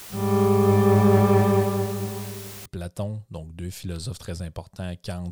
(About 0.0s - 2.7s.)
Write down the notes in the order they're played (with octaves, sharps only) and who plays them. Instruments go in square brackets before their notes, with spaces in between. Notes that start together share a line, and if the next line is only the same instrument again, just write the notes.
[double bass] G#2 G3